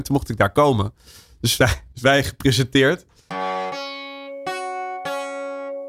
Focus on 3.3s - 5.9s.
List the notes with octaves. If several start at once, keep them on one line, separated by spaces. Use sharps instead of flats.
F#2
C#4
F#4
C#4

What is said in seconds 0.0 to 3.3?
En toen mocht ik daar komen. Dus wij, wij gepresenteerd.